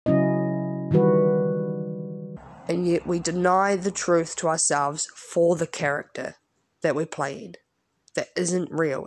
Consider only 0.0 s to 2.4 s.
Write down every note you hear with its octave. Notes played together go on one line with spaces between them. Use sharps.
C#3 F#3 C#4 E4 D#5
D#3 E3 G3 F#4 B4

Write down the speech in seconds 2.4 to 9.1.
and yet we deny the truth to ourselves for the character that we're playing. That isn't real.